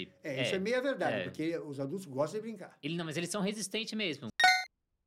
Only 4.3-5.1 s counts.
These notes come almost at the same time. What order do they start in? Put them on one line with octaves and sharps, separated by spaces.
A#6 F#5 C7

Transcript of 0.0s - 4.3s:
Isso é, é, é, isso é meia verdade, é. porque os adultos gostam de brincar. Ele, não, mas eles são resistentes mesmo.